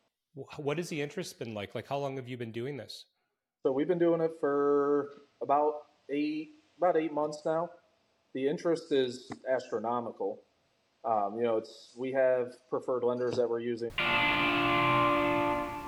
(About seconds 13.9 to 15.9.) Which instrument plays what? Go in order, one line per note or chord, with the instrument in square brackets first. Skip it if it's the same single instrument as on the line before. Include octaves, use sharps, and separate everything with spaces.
[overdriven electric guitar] D4 F4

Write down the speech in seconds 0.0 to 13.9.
What has the interest been like? Like, how long have you been doing this? So we've been doing it for about eight about eight months now. The interest is astronomical. Um, you know, it's we have preferred lenders that we're using.